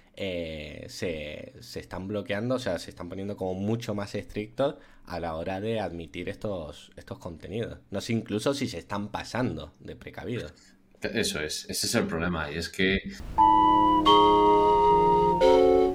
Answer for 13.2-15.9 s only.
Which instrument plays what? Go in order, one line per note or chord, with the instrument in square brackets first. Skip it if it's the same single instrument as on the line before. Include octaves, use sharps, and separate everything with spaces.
[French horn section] G#2 F3 D#4 [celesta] A5 [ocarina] B5
[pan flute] G#4 [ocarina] A#5 [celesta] C#6 G7
[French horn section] D#3 F3
[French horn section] C#4 F#4 [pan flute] A4 [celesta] C5